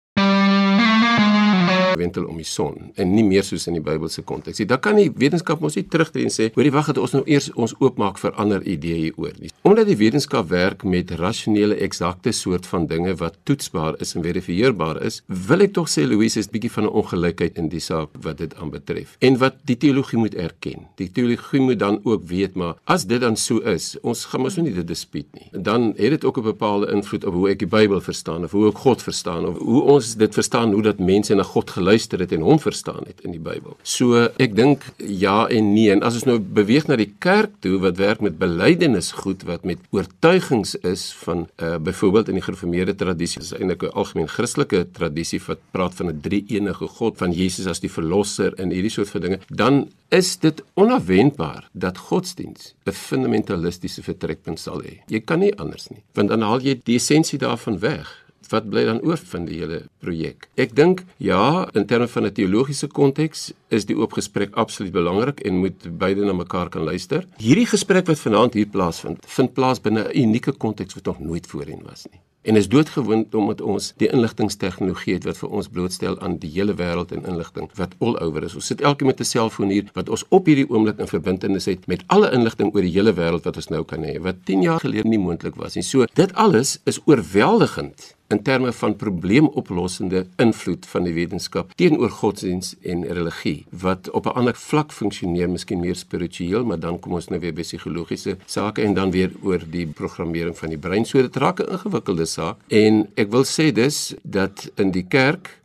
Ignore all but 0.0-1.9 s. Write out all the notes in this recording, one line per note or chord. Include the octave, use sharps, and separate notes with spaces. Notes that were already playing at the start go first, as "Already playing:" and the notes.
G3
A#3
A3
A#3
G#3
F#3
F3
F#3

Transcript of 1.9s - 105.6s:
wentel om die son en nie meer soos in die Bybelse konteks nie, dan kan die wetenskap ons nie terugtreë en sê, "Hoorie, wag, het ons nou eers ons oopmaak vir ander ideeë hieroor nie." Omdat die wetenskap werk met rasionele, eksakte soort van dinge wat toetsbaar is en verifieerbaar is, wil ek tog sê Louise is bietjie van 'n ongelykheid in die saak wat dit aanbetref. En wat die teologie moet erken. Die teologie moet dan ook weet maar as dit dan so is, ons gaan mos nie dit dispuut nie. Dan het dit ook 'n bepaalde invloed op hoe ek die Bybel verstaan of hoe ek God verstaan of hoe ons dit verstaan hoe dat mense na God geluister het en hom verstaan het in die Bybel. So ek dink ja en nee en as ons nou beweeg na die kerk toe wat werk met belydenis goed wat met oortuigings is van uh byvoorbeeld in die gereformeerde tradisie is eintlik 'n algemeen Christelike tradisie wat praat van 'n drie-enige God van Jesus as die verlosser en hierdie soort van dinge dan is dit onverwendbaar dat godsdiens 'n fundamentalistiese vertrekpunt sal hê. Jy kan nie anders nie, want dan haal jy die essensie daarvan weg. Wat bly dan oor van die hele projek? Ek dink ja, in terme van 'n teologiese konteks is die oop gesprek absoluut belangrik en moet beide na mekaar kan luister. Hierdie gesprek wat vanaand hier plaasvind, vind plaas binne 'n unieke konteks wat nog nooit voorheen was nie en is doodgewoon omdat ons die inligtingstegnologie het wat vir ons blootstel aan die hele wêreld en inligting wat all over is. Ons sit elkeen met 'n selfoon hier wat ons op hierdie oomblik in verbintenis het met alle inligting oor die hele wêreld wat ons nou kan hê wat 10 jaar gelede nie moontlik was nie. So dit alles is oorweldigend in terme van probleemoplossende invloed van die wetenskap teenoor godsdiens en religie wat op 'n ander vlak funksioneer, miskien meer spiritueel, maar dan kom ons nou weer by psigologiese sake en dan weer oor die programmering van die brein. So dit raak 'n ingewikkelde saak en ek wil sê dis dat in die kerk